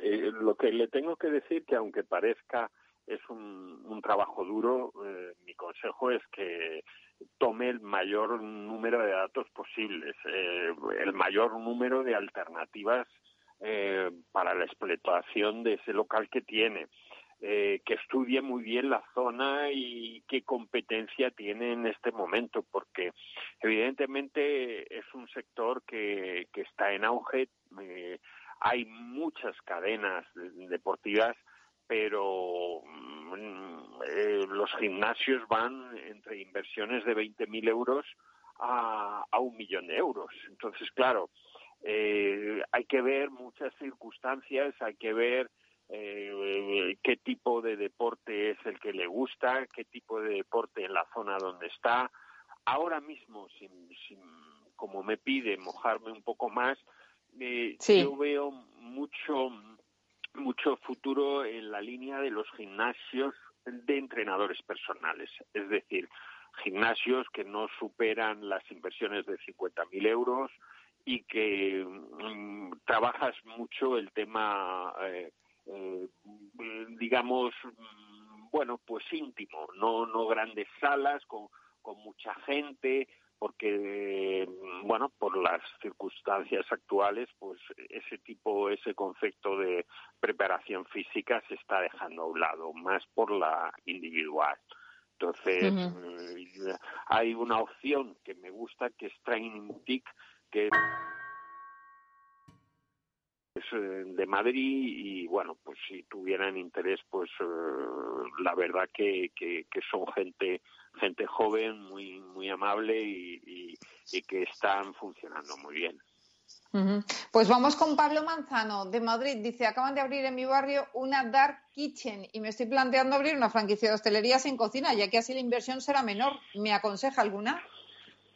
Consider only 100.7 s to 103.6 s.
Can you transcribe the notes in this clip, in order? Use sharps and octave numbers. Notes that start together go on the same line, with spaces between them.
C#6 G6 A#6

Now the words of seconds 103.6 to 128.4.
es eh, de Madrid y bueno, pues si tuvieran interés, pues eh, la verdad que, que, son gente gente joven, muy muy amable y, que están funcionando muy bien. Pues vamos con Pablo Manzano de Madrid. Dice, acaban de abrir en mi barrio una Dark Kitchen y me estoy planteando abrir una franquicia de hostelería sin cocina, ya que así la inversión será menor. ¿Me aconseja alguna?